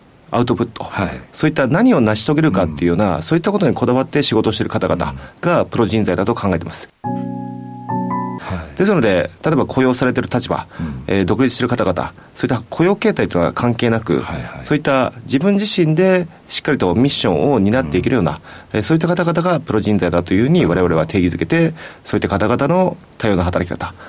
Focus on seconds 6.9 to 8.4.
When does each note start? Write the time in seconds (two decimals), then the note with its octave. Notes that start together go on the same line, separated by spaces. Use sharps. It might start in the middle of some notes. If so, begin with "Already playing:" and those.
7.04 B2 F#3 C#4 G#5
7.89 B2 F#3 C#4 A5
8.10 B5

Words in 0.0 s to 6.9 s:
アウトプット、はい、そういった何を成し遂げるかっていうような、うん、そういったことにこだわって仕事をしている方々がプロ人材だと考えています。